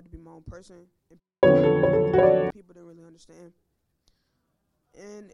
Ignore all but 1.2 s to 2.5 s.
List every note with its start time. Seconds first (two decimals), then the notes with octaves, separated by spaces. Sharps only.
1.43 F2 D3 F3 B3 C#5
1.63 A4
1.83 C#5
1.93 A4
2.13 F#4
2.18 C#5
2.23 D5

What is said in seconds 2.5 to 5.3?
people didn't really understand. And